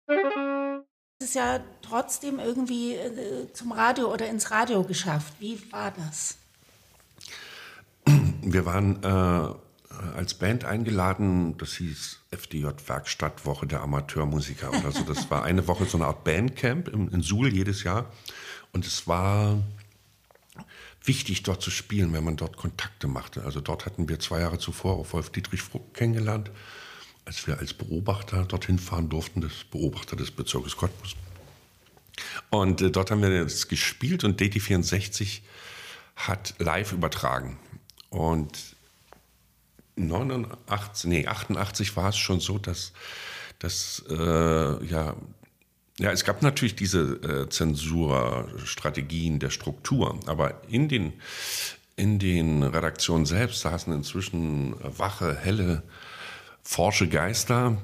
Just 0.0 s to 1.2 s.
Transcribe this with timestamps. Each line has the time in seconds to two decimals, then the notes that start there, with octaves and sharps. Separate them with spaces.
0.10 D4
0.16 G4
0.23 C#4
0.30 G#4
0.36 C#4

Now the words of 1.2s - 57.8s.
es ja trotzdem irgendwie äh, zum Radio oder ins Radio geschafft. Wie war das? Wir waren äh, als Band eingeladen, das hieß FDJ Werkstattwoche der Amateurmusiker. Also das war eine Woche so eine Art Bandcamp in, in Suhl jedes Jahr. Und es war wichtig, dort zu spielen, wenn man dort Kontakte machte. Also dort hatten wir zwei Jahre zuvor auf Wolf Dietrich Fruck kennengelernt als wir als Beobachter dorthin fahren durften, das Beobachter des Bezirkes Cottbus. Und äh, dort haben wir das gespielt und DT64 hat live übertragen. Und 89, nee, 88 war es schon so, dass, dass äh, ja, ja, es gab natürlich diese äh, Zensurstrategien der Struktur, aber in den, in den Redaktionen selbst saßen inzwischen wache, helle forsche Geister,